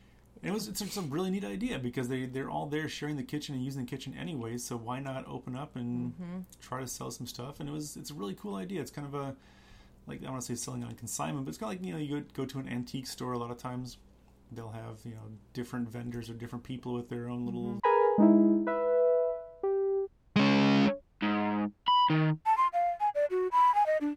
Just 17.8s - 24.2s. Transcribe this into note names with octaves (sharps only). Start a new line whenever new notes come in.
G#4 A#4 B4 G#5 A#5 B5
G#3 D#4 E4
B4 E5
G4
G#3 C#4
G#2
B5
D#3
A5
C6
F5
G#5
D5
F#4
B5
G#5
D#5
D4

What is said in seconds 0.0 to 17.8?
And it was it's a really neat idea because they they're all there sharing the kitchen and using the kitchen anyway. So why not open up and Mm-hmm. try to sell some stuff? And it was it's a really cool idea. It's kind of a like I want to say selling on consignment, but it's kind of like you know you go, go to an antique store a lot of times. They'll have you know different vendors or different people with their own little Mm-hmm.